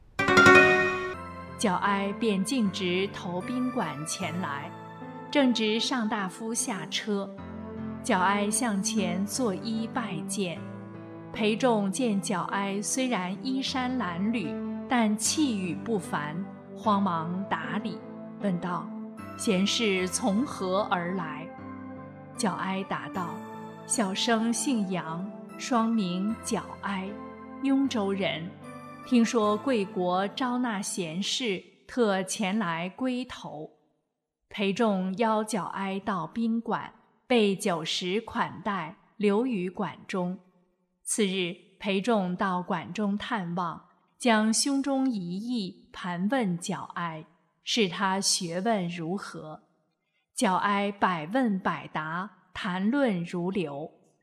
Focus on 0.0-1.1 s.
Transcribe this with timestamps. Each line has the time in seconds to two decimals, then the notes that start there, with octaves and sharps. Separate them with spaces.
0.19 G4
0.28 F#4
0.37 F5
0.46 F#4
0.55 D#5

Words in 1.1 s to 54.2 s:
角哀便径直投宾馆前来，正值上大夫下车。角哀向前作揖拜见，裴仲见角哀虽然衣衫褴褛，但气宇不凡，慌忙答礼，问道：“贤士从何而来？”角哀答道：“小生姓杨，双名角哀，雍州人。听说贵国招纳贤士，特前来归投。”裴仲邀角哀到宾馆。备酒食款待，留于馆中。次日，裴仲到馆中探望，将胸中疑义盘问角哀，试他学问如何。角哀百问百答，谈论如流。